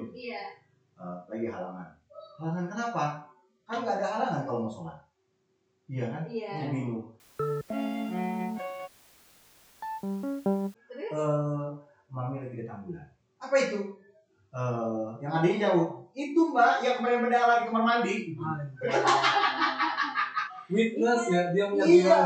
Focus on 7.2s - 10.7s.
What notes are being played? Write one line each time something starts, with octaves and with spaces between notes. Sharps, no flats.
D3 A4
A3 C#4 F5
F#3
C#5 F#5
A5
G3
C#4
G3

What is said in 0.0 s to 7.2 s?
Iya. Eh, lagi halangan. Halangan kenapa? Kan nggak ada halangan kalau mau sholat. Iya kan? Iya. Saya bingung.